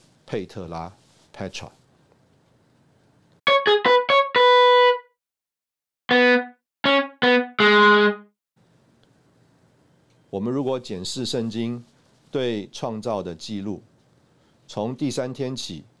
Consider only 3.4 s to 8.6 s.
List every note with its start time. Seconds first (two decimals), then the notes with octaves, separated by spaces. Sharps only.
3.48 C#5
3.67 G#4
3.86 B4
4.10 C#5
4.36 B4
6.11 B3
6.85 C#4
7.23 B3
7.60 G#3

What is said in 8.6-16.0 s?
我们如果检视圣经对创造的记录，从第三天起，